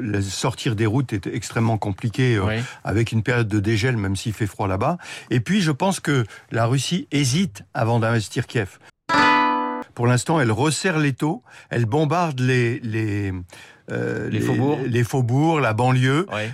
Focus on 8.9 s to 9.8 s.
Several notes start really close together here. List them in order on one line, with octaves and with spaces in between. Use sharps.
E4 D4 B3 B4